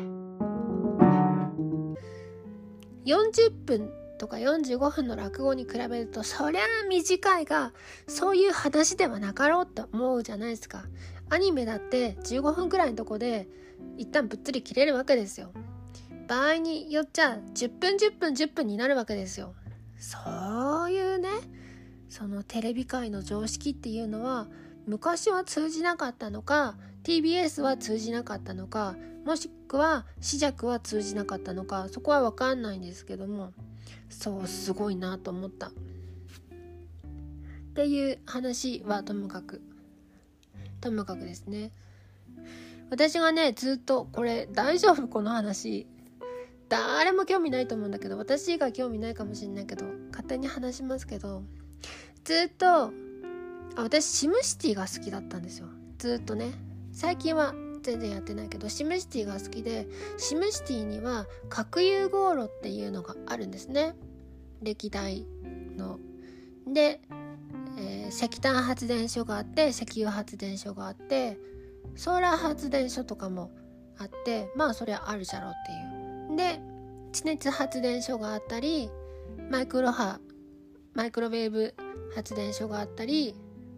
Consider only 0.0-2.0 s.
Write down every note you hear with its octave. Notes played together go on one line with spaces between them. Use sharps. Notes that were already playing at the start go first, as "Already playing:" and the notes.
Already playing: F#3
G#3
A#3
F#3
G#3
D3 D#3 F#3 D4 F#4
D#3
D#3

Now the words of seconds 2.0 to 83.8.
40分とか45分の落語に比べるとそりゃあ短いが そういう話ではなかろうって思うじゃないですか。アニメだって15分くらいのとこで 一旦ぶっつり切れるわけですよ。場合によっちゃ10分10分10分になるわけですよ。そういうねそのテレビ界の常識っていうのは 昔は通じなかったのか TBS は通じなかったのかもしくは紫尺は通じなかったのかそこは分かんないんですけども そうすごいなと思った。っていう話はともかく。ともかくですね。私がねずっとこれ大丈夫？この話。誰も興味ないと思うんだけど私以外興味ないかもしんないけど勝手に話しますけどずっとあ私シムシティが好きだったんですよ。ずっとね。最近は全然やってないけどシムシティが好きでシムシティには核融合炉っていうのがあるんですね歴代の。で、えー、石炭発電所があって石油発電所があってソーラー発電所とかもあってまあそれはあるじゃろうっていう。で地熱発電所があったりマイクロ波マイクロウェーブ発電所があったり